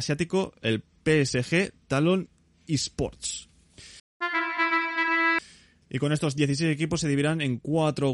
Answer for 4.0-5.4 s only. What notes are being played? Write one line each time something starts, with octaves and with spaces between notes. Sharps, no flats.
F4
E4
E4
E4
E4
E4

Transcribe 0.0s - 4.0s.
asiático, el PSG Talon Esports.